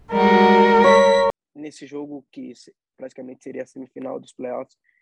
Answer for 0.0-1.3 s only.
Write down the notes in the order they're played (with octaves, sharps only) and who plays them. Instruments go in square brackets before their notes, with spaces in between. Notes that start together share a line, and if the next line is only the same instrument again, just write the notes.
[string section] G3 G#3 F#4 [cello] A#4
[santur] C#5 [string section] B6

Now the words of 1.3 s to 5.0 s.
nesse jogo que praticamente seria a semifinal dos playoffs